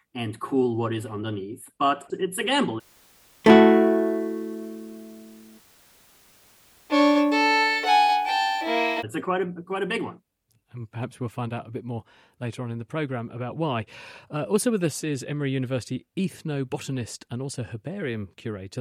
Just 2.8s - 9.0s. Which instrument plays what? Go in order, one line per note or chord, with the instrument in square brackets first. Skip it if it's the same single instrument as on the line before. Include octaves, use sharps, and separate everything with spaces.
[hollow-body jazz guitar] A3 E4 F#4
[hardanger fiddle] D4 C#5
A4
F#5 G#5
G5 A5
A#3 E4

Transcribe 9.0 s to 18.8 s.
It's a quite a quite a big one. And perhaps we'll find out a bit more later on in the programme about why. Uh, also with us is Emory University ethnobotanist and also herbarium curator.